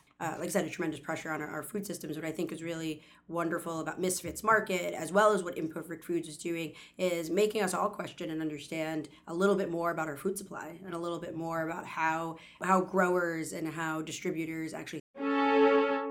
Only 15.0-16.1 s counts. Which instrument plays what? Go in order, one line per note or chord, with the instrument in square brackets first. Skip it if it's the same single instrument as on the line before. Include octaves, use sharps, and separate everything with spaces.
[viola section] C#4 A4